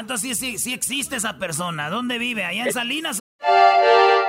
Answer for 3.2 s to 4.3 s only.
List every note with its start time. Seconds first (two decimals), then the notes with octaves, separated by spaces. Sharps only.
3.44 G4 D5 F5 A5
3.81 G4 A#4 D5 F5 A5